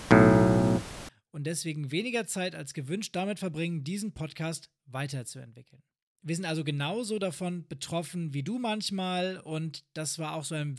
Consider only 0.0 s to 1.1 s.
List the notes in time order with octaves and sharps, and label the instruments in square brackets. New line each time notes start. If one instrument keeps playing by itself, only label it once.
[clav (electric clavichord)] B1 A2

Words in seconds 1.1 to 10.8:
und deswegen weniger Zeit als gewünscht damit verbringen, diesen Podcast weiterzuentwickeln. Wir sind also genauso davon betroffen wie du manchmal und das war auch so ein